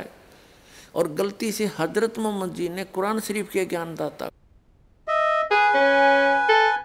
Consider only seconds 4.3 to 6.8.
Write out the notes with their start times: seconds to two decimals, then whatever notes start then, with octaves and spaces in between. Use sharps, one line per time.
5.08 D#5 E5
5.51 G#4 B4 G#5
5.74 C#4
6.49 A4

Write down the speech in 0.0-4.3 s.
है। और गलती से हज़रत मोहम्मद जी ने कुरान शरीफ के ज्ञानदाता